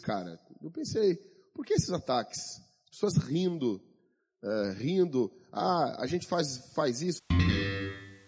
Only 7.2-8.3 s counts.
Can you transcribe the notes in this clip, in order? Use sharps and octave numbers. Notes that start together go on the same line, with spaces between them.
F2
D3
G2